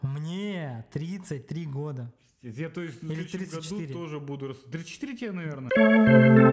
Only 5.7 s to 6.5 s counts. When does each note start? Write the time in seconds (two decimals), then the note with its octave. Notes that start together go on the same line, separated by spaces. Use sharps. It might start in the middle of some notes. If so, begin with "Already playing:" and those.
5.71 C5
5.75 A3 C#5
6.06 C3 C5
6.36 C4 A4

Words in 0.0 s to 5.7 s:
Мне 33 года. Я, то есть, в Или следующем 34. году тоже буду рас- 34 тебе, наверное?